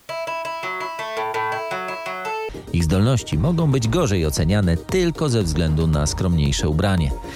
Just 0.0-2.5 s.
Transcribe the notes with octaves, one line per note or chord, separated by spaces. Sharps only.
E4
E4
E4
F#3
E4
A3
A2
A2
E4
F#3
E4
F#3
A4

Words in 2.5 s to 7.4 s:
Ich zdolności mogą być gorzej oceniane tylko ze względu na skromniejsze ubranie.